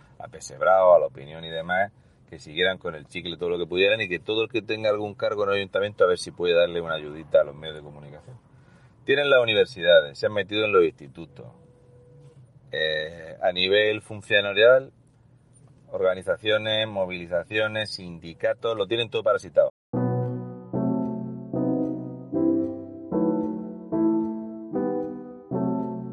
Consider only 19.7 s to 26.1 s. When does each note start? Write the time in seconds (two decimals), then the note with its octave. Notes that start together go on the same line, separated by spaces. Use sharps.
19.93 B2 F#3 B3
20.73 C3 F#3 A3
21.53 C3 F#3 B3 D#4
22.32 G2 E3 G3 C4 E4
23.12 D#3 F#3 A3 E4 B4
23.92 E3 A3 E4
24.71 D#3 G3 B3
25.51 C3 F#3 A3